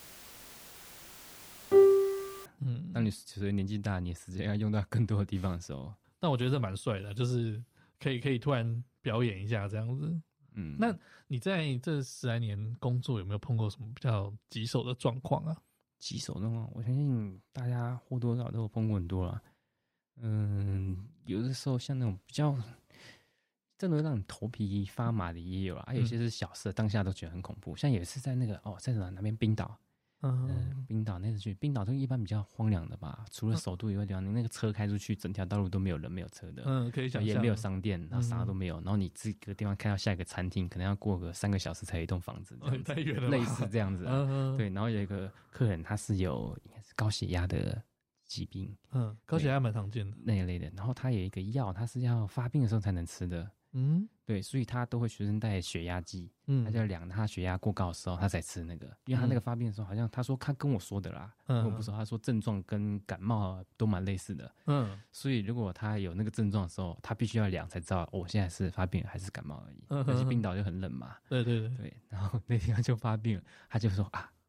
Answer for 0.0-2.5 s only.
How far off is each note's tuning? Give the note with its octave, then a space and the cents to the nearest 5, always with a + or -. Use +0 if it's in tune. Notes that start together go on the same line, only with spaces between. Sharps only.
G4 -5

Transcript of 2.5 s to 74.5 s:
嗯，当你随着年纪大，你时间要用到更多的地方的时候，但我觉得这蛮帅的，就是。可以可以突然表演一下这样子，嗯，那你在这十来年工作有没有碰过什么比较棘手的状况啊？棘手状况，我相信大家或多或少都有碰过很多了。嗯，有的时候像那种比较真的会让你头皮发麻的也有啊，还有些是小事，当下都觉得很恐怖。像有一次在那个哦，在哪哪边冰岛。嗯，冰岛那次去冰岛，都一般比较荒凉的吧？除了首都以外地方，你那个车开出去，整条道路都没有人，没有车的。嗯，可以想象，也没有商店，然后啥都没有。然后你这个地方开到下一个餐厅，可能要过个三个小时才有一栋房子，这样太远了。类似这样子，嗯，对。然后有一个客人，他是有应该是高血压的疾病，嗯，高血压蛮常见的那一类的。然后他有一个药，他是要发病的时候才能吃的，嗯，对，所以他都会随身带血压计，嗯，他就要量他血压过高的时候，他才吃那个，因为他那个发病的时候，好像他说他跟我说的啦，嗯，我不说，他说症状跟感冒都蛮类似的，嗯，所以如果他有那个症状的时候，他必须要量才知道我现在是发病还是感冒而已，但是冰岛就很冷嘛，对对对。对，然后那天他就发病了，他就说啊，